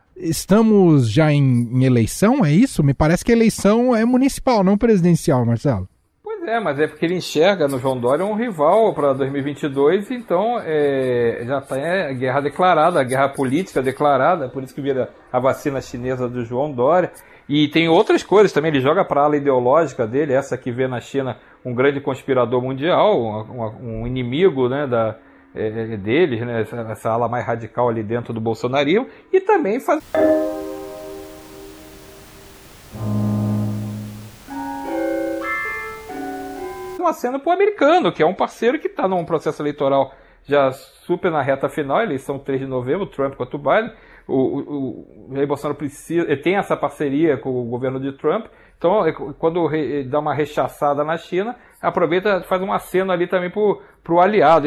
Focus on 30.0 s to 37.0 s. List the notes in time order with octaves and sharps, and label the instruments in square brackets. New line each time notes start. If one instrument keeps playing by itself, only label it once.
[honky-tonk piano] D#4 G4 C5 [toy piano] D#5
[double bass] A1 G#3
[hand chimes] C#4 G#5 A#5
E4 G4 C5 C#5 G5
C#6 D6 E6 G#6 A6 C7
A4
C#4 D#4 G4 F#5
F#4 G5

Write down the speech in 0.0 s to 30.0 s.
Estamos já em, em, eleição, é isso? Me parece que a eleição é municipal, não presidencial, Marcelo. Pois é, mas é porque ele enxerga no João Dória um rival para 2022, então é, já está é, guerra declarada, a guerra política declarada, por isso que vira a vacina chinesa do João Dória. E tem outras coisas também, ele joga para a ala ideológica dele, essa que vê na China um grande conspirador mundial, um, um inimigo né, da, é, deles, né, essa, essa, ala mais radical ali dentro do bolsonarismo, e também faz